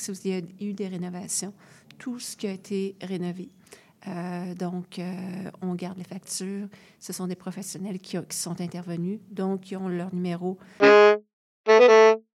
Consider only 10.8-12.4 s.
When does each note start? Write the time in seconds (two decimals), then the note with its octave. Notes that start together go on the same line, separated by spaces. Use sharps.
10.82 C#3 G#3
11.69 A3
11.79 B3
11.88 A3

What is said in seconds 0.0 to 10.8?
si vous avez eu des rénovations, tout ce qui a été rénové. Donc, on garde les factures. Ce sont des professionnels qui, qui sont intervenus, donc ils ont leur numéro